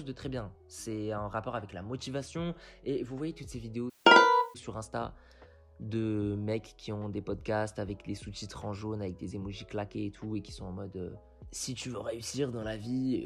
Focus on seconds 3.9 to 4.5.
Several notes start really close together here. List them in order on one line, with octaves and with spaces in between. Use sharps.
A#4 B5 B4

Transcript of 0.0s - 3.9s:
de très bien. C'est un rapport avec la motivation. Et vous voyez toutes ces vidéos